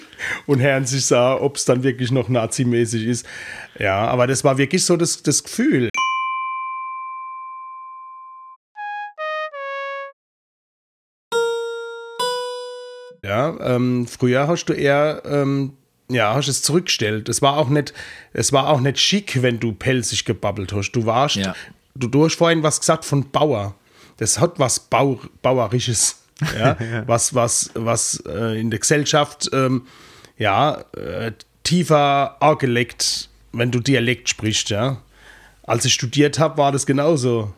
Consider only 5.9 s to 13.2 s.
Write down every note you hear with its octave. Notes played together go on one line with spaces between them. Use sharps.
C6 D7
G#5
D#5
C#5
A#4
B4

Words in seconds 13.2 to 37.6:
Ja? Ähm, früher hast du eher ähm, ja, hast es zurückgestellt. Es war auch nicht, es war auch nicht schick, wenn du pelzig gebabbelt hast. Du warst, Ja. du, du hast vorhin was gesagt von Bauer. Das hat was Bau, Bauerisches. Ja? Was, was, was äh, in der Gesellschaft ähm, ja, äh, tiefer angelegt, wenn du Dialekt sprichst, ja. Als ich studiert habe, war das genauso.